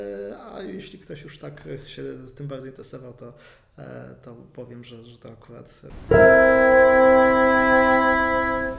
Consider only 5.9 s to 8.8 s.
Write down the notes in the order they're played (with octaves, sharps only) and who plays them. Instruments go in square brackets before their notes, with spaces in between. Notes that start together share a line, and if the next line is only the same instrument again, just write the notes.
[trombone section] C4 [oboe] E4 [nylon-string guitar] A#4 E5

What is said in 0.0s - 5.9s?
a jeśli ktoś już tak się tym bardzo interesował, to to powiem, że, że to akurat